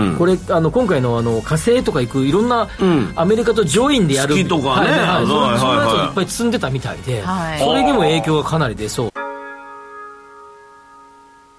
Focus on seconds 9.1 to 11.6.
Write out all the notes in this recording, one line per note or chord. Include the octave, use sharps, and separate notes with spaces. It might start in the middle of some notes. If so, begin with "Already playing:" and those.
C#4 G#4 A#4 D6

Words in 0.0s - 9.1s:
これあの今回のあの火星とか行くいろんな、アメリカとジョインでやる月とかね、はいはい、そのやつをいっぱい積んでたみたいで、それにも影響がかなり出そう。